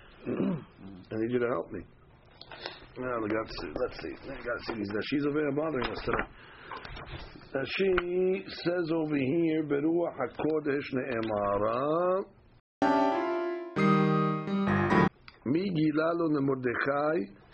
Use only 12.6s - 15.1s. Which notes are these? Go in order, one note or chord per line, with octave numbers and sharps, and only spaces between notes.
C#4 D4 G4 E5 G5 A5
E4 F4
D#3 G3 D#6 C7
G3
G1 F4 A#6
C#2 A2 D#3 F#3 B5 A#6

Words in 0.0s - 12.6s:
I need you to help me. Well, let's see. Let's see. I gotta see these. She's over here bothering us today. Uh, she says over here, Beruach HaKodesh ne'emara,